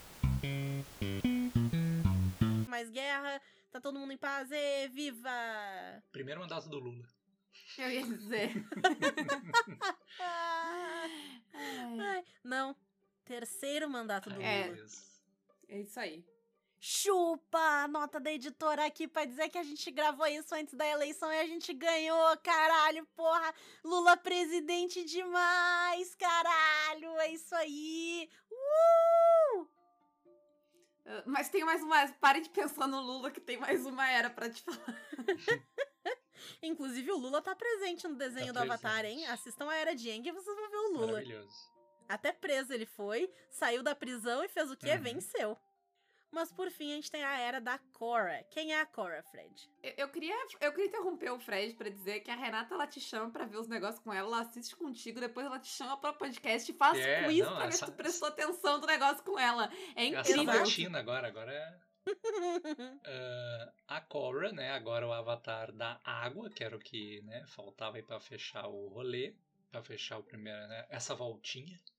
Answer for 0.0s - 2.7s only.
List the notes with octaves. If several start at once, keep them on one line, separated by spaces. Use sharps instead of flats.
C2
C#3
G2
B3
A#2
E3
F#2
A2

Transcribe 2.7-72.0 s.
mais guerra, tá todo mundo em paz, e viva! Primeiro mandato do Lula. Eu ia dizer. Ai, não. Terceiro mandato do é. Lula. É isso aí. Chupa a nota da editora aqui pra dizer que a gente gravou isso antes da eleição e a gente ganhou, caralho, porra. Lula presidente demais, caralho, é isso aí. Uh! uh mas tem mais uma. Pare de pensar no Lula que tem mais uma era para te falar. Inclusive, o Lula tá presente no desenho tá do presente. Avatar, hein? Assistam a Era de Aang e vocês vão ver o Lula. Maravilhoso. Até preso ele foi, saiu da prisão e fez o quê? Uhum. Venceu. Mas por fim a gente tem a era da Cora. Quem é a Cora, Fred? Eu, eu queria, eu queria interromper o Fred para dizer que a Renata ela te chama para ver os negócios com ela, ela assiste contigo, depois ela te chama para podcast e faz é, quiz não, pra essa... ver se tu prestou atenção do negócio com ela. É incrível. Essa agora, agora é uh, a Korra, né? Agora o avatar da água, que era o que né, faltava aí para fechar o rolê, para fechar o primeiro, né, essa voltinha.